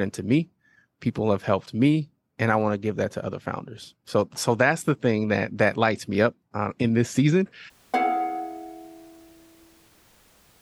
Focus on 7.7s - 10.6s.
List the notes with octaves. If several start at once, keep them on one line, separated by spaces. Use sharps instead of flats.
E4 G#4 F5 F#5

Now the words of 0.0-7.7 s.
into me people have helped me and I want to give that to other founders. So, so that's the thing that that lights me up uh, in this season.